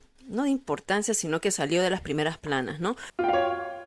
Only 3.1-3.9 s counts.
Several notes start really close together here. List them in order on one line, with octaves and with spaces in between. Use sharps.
F4 G5 F5 C#5